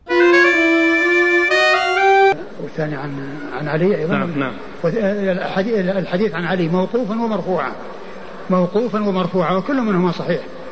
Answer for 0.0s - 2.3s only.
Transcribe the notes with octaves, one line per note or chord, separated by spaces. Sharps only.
F4 B4
C5
C#5
D5
E4
F4
F#4 D#5
F5
G4 G5